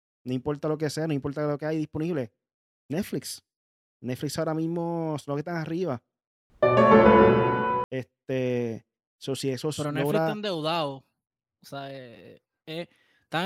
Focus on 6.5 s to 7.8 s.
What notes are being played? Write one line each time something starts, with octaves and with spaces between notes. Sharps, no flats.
B2 D5
A3 C#5
C#2 A4
C#5
C#2 B4
B2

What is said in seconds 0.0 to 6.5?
No importa lo que sea, no importa lo que hay disponible. Netflix. Netflix ahora mismo es lo que están arriba.